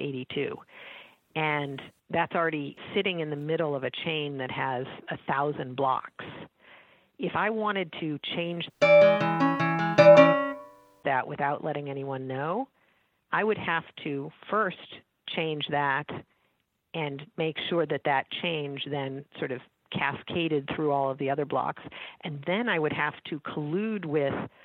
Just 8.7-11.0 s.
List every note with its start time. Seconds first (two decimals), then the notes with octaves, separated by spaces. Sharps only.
8.82 E3 D5
9.01 G#3
9.20 E3
9.40 C#4
9.60 E3
9.79 G#3
9.98 E3 D5
10.17 C#4 D5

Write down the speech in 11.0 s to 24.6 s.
that without letting anyone know, I would have to first change that and make sure that that change then sort of cascaded through all of the other blocks. And then I would have to collude with